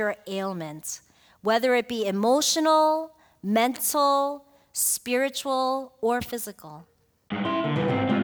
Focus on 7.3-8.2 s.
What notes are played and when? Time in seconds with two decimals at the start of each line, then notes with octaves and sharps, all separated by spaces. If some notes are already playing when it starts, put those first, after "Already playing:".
7.32 G2 G#3
7.45 E4 E5 C6
7.64 D3 A#3
7.76 B2 E3 G3
7.88 C#2 G#2 C4 G5
8.09 G3 G#3 C4 F4